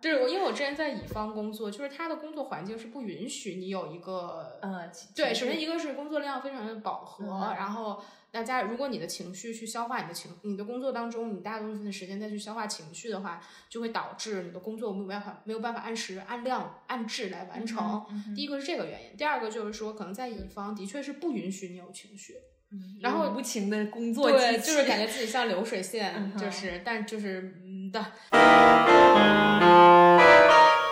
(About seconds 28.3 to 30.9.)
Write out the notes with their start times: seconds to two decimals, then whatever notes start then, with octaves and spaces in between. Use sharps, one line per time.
28.33 D#3 G3 A#3 E4 B4 D#5
28.86 F3 A3 A#3 C4 D4 F4
29.14 D#2 G#3
29.60 F3
30.18 D#4 E4 G#4 B4 D5
30.48 A#4 C#5 D#5